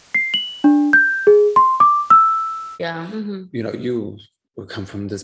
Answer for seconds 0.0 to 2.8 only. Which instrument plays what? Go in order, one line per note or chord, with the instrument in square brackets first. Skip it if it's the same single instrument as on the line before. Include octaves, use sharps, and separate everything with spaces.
[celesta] C7
F#7
D4
G6
G#4
C6
D6
E6